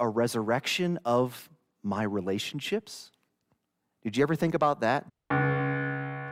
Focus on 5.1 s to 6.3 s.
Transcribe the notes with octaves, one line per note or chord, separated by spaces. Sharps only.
C#2